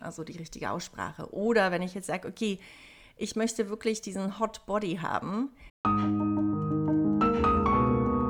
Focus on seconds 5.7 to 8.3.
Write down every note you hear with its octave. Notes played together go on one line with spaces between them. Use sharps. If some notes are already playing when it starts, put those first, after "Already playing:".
G#2 D#6
D#4
D#4
D#4
D#3
D#3
D#4
G#3
A#3 E6
C#2
D#6
C#2
C#6
B2
A#3
B2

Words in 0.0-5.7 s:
also die richtige Aussprache. Oder wenn ich jetzt sage, okay, ich möchte wirklich diesen Hot Body haben,